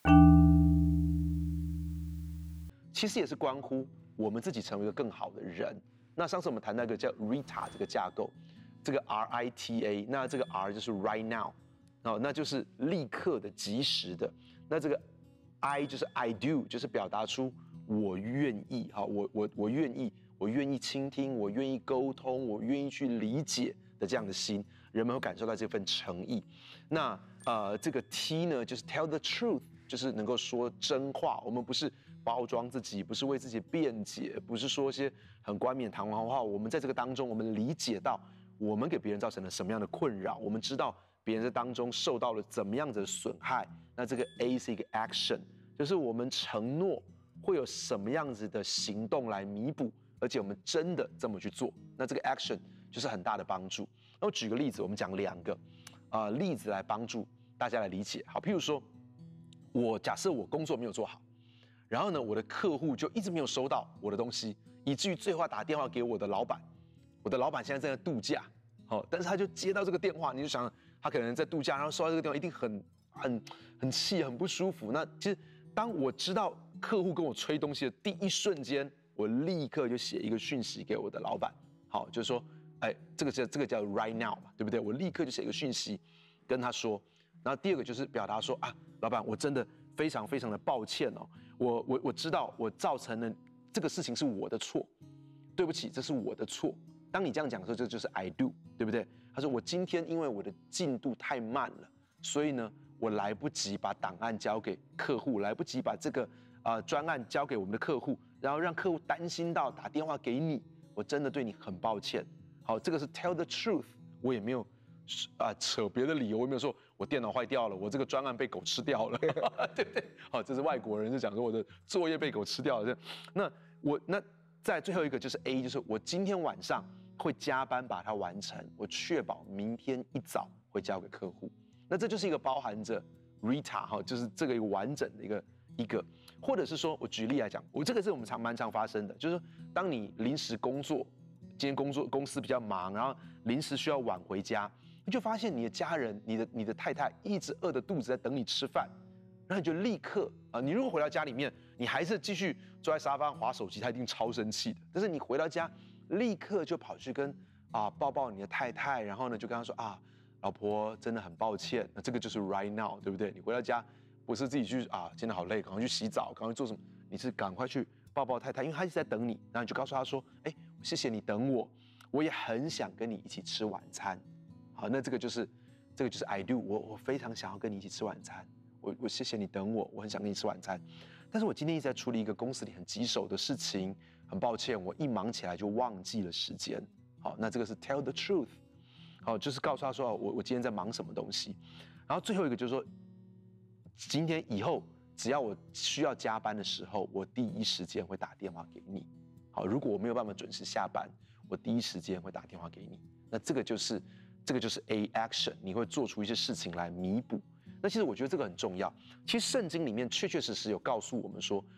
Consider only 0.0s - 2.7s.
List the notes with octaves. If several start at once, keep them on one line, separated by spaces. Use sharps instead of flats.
D#2 E3 D4 G5